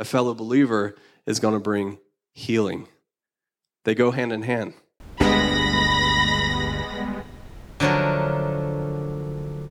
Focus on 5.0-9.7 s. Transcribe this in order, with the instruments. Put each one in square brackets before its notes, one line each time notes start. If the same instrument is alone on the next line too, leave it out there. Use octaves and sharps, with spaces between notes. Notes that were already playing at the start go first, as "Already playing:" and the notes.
[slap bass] G1 D2 D4 [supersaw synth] G3 G#3 B3 [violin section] B5 A#6
[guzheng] D3 F3 F#3 A3 A#4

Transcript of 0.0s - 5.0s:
fellow believer is going to bring healing. They go hand in hand.